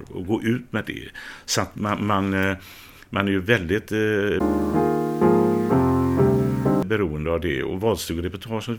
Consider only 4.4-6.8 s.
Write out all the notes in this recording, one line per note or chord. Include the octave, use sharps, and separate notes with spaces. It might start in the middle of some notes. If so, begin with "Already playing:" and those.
Already playing: D#2 D#3 G#3 D4 F4
D#3 A#3 F4 G#4
G#2 F3 A#3 F4 G#4
F2 C3 F3 C4 F4
D2 C3 G3
D3 G3 C4 D#4